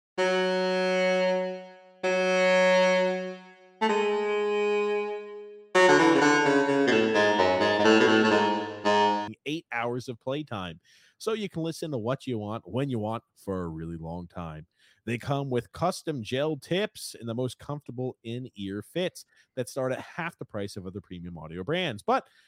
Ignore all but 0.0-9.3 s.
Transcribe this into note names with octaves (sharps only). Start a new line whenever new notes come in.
F#3
F#3
A3
G#3
F#3
D3
E3
C#3
D3
C#3
C#3
B2
A2
G#2
F#2
G#2
G#2
A2
B2
A2
A2
G#2
G#2